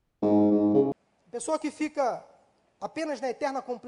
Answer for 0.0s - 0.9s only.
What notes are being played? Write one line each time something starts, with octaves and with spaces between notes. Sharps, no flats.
G#2
G#2
C#3